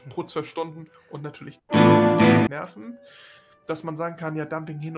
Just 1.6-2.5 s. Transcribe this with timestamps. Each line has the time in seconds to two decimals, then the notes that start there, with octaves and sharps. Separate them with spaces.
1.74 A2 E3 B3 D4 F4
2.20 A2 E3 B3